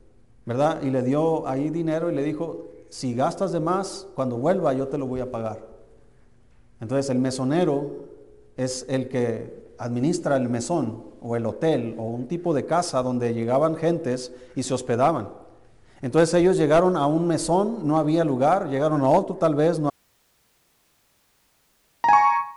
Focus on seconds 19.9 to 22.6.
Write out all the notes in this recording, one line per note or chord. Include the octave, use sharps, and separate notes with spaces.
G#5 A#5 C#6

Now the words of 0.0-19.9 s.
¿verdad? Y le dio ahí dinero y le dijo, si gastas de más, cuando vuelva yo te lo voy a pagar. Entonces el mesonero es el que administra el mesón o el hotel o un tipo de casa donde llegaban gentes y se hospedaban. Entonces ellos llegaron a un mesón, no había lugar, llegaron a otro tal vez, no